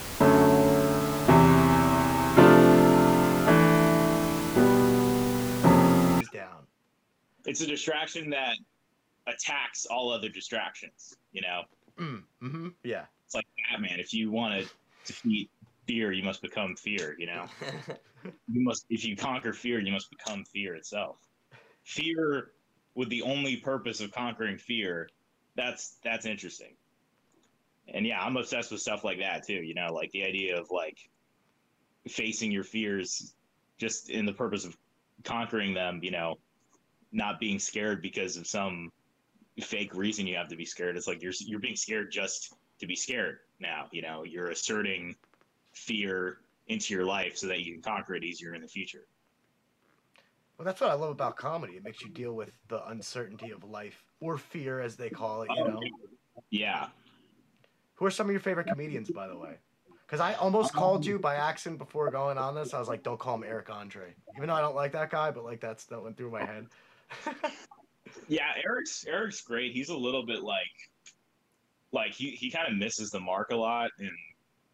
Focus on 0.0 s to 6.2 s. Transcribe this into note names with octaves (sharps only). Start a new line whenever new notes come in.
F#2 D3 F#3 A3 C#4
E2 C3 E3
C3 F3 A3 D4 F4
E3 A3 D4
B2 G3 B3
F2 C3 F3 A#3 C#4